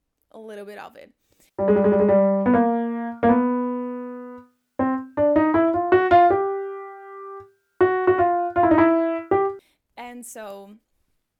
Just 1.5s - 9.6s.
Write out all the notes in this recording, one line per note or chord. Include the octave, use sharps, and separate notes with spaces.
G3
G#3
G3
G#3
G3
G#3
G3
B3
A#3
A#3
B3
C4
D4
D#4
E4
F4
F#4
F4
G4
F#4
F#4
F4
F4
E4
D#4
E4
G4